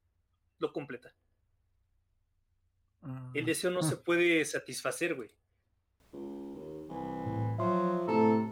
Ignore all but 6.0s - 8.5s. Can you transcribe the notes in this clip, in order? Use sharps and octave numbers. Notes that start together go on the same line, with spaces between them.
C#2
D#2
C2 E3
A2
F3 F#3 E5 C6
A2 C3 A4 A#5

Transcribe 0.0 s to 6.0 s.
lo completa. el deseo no se ah. puede satisfacer, güey.